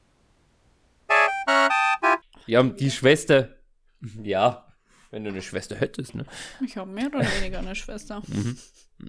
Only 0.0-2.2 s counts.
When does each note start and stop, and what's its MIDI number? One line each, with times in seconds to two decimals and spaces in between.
1.10 1.26 68
1.10 1.26 73
1.10 1.26 74
1.10 1.26 76
1.10 1.26 80
1.10 1.26 81
1.27 1.42 79
1.48 1.67 61
1.48 1.67 76
1.48 1.67 82
1.48 1.67 85
1.48 1.67 89
1.48 1.67 90
1.70 1.94 79
1.70 1.94 81
1.70 1.94 87
2.03 2.14 64
2.03 2.14 65
2.03 2.14 67
2.03 2.14 80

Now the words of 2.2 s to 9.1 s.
ja, die Schwester. Ja, wenn du eine Schwester hättest, ne? Ich habe mehr oder weniger eine Schwester. Mhm.